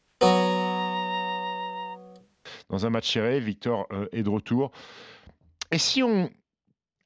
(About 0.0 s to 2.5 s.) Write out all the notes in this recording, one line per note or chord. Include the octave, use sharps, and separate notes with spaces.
F#3 B3 A#5